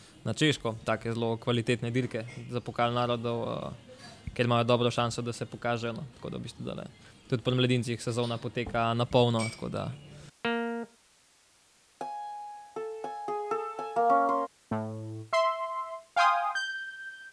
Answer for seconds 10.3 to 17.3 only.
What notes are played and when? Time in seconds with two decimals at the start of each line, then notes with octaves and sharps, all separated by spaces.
10.45 A#3
12.01 G#5
12.76 A4
13.04 G#5
13.28 G#4
13.51 A4
13.79 G#5
13.96 A#3
14.10 C#4
14.29 C6
14.71 A2
15.33 E5 C6
16.16 F5 G5 G#5 C6 D#6
16.55 G6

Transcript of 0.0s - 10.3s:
na Češko, take zelo kvalitetne dirke za pokal narodov, uh, ker imajo dobro šanso, da se pokažejo. No. Tako da v bistvu dale. Tudi pri mladincih sezona poteka na polno, tako da